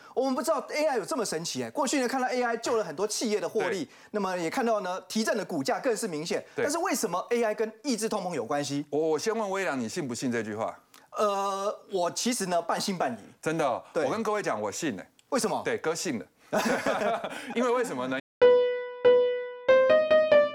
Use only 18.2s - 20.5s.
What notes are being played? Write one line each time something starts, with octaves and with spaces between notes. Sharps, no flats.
B4
B4
C5
D#5
D#5
D5